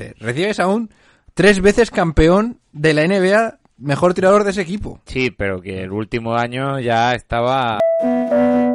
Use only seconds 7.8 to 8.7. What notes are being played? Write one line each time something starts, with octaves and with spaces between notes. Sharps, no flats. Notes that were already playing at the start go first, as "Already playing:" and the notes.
Already playing: E5
B3
B3 D5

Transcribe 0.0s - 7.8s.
Eh. Recibes a un tres veces campeón de la NBA, mejor tirador de ese equipo. Sí, pero que el último año ya estaba...